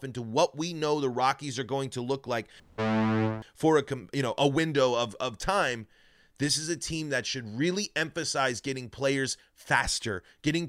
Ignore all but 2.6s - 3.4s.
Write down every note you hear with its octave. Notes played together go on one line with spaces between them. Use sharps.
A2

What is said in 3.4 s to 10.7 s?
for a you know a window of, of time this is a team that should really emphasize getting players faster, getting